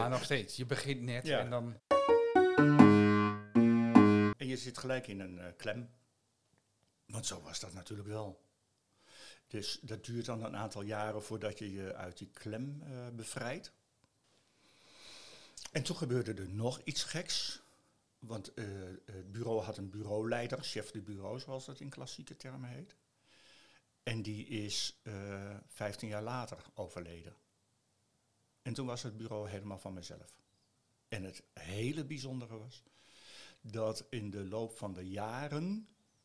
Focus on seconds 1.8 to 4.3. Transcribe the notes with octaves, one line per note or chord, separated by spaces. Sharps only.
C#5
A#4
F#4
D3
G#2
A#2
G#2